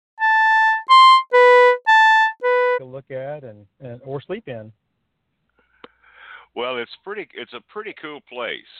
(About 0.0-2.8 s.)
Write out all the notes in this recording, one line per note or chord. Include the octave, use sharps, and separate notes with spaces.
A5
C6
B4
A5
B4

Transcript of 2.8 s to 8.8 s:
a look at and, and or sleep in. Well, it's pretty. It's a pretty cool place,